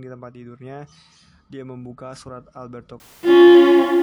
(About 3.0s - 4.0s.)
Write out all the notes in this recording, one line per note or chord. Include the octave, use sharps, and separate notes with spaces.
C#4 F4